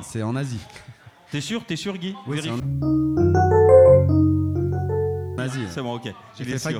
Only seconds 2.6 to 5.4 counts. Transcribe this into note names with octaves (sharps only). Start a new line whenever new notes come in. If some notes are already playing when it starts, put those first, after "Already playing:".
Already playing: D#2 C#3
D#4
F#2 D#3 F4
F#4
A4
C5
F#2 C#3 C5
D#4
F#2 C#3 F4
F#4
A4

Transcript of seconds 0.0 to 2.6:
C'est en Asie. T'es sûr T'es sûr, Guy Oui, c'est en.